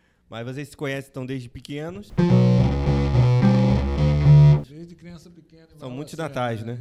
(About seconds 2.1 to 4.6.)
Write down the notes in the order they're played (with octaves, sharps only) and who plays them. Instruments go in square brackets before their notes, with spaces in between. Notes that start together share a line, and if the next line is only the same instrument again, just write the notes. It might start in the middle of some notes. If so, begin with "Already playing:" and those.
[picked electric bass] F3
B2 F#3
C#2
C#2
B2
B2 G3
C#2
D2
D3